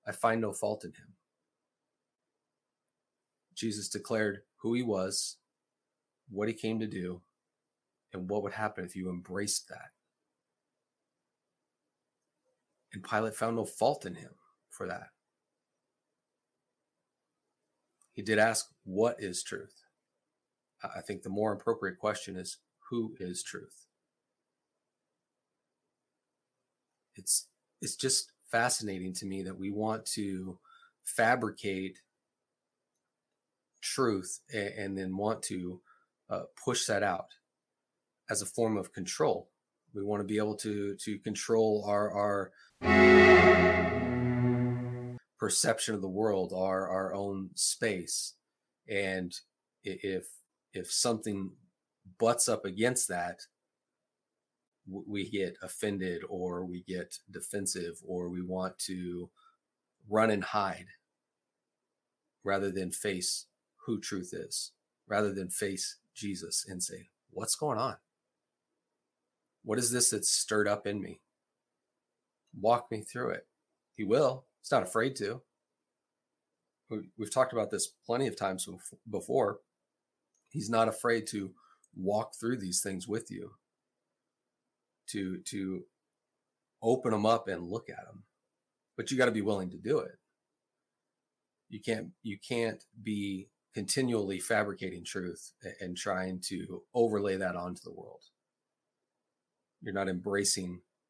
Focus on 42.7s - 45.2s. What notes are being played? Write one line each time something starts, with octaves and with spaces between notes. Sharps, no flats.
F2 G#3 F#4 G#4 E5 F5
B2